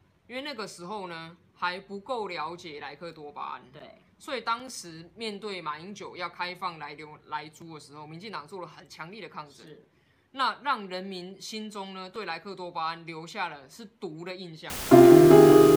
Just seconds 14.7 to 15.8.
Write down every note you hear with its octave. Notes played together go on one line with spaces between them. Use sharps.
C3 F4
D#3
C3 G#4
D#3